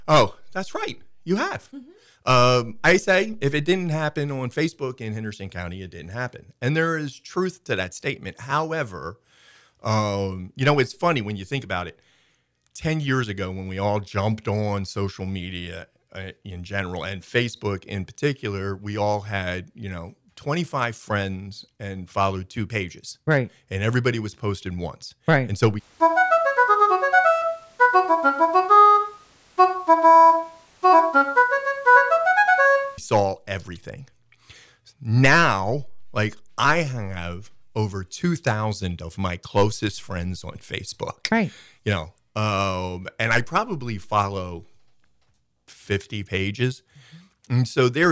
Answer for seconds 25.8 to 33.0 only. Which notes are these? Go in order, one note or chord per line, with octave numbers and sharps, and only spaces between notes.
E4
F#5
E5
C#5
B4
G#4
G#4
F#4
C#5
F#5
E5
B4
F#4
E4
C#4
E4
F#4
G#4
F#4
E4
E4
F#4
E4
C#4
B4
C#5
C#5
B4
C#5
E5
F#5
G#5
F#5
C#5